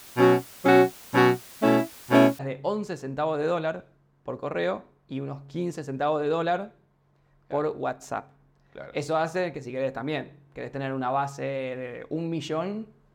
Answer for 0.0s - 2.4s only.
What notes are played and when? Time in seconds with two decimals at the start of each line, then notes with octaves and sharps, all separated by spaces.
0.17 B2 F#3 C#4 F#4
0.65 B2 F#3 C#4 F#4
1.14 B2 F#3 C#4 F#4
1.62 B2 A3 C#4 E4
2.09 B2 A3 C#4 E4